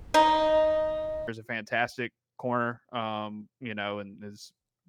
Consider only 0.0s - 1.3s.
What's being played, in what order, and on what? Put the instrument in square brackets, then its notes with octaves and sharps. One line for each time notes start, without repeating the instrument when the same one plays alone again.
[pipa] D#4